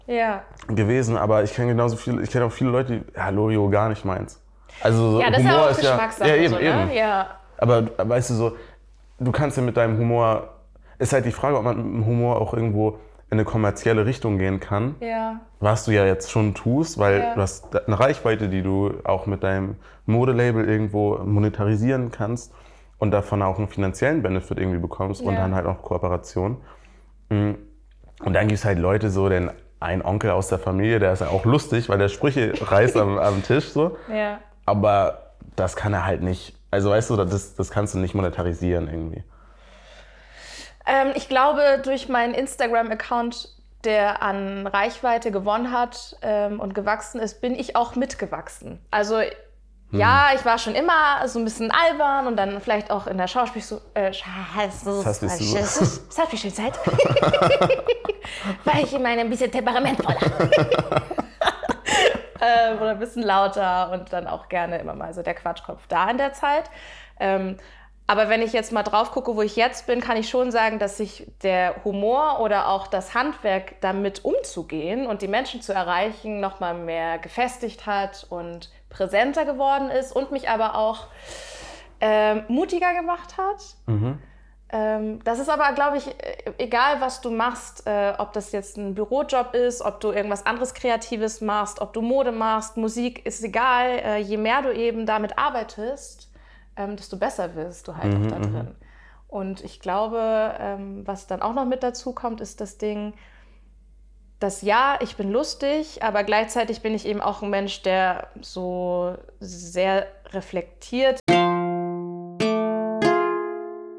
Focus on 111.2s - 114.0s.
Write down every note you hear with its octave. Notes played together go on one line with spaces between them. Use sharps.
F3 C5 F5
A3 D6
F4 G#4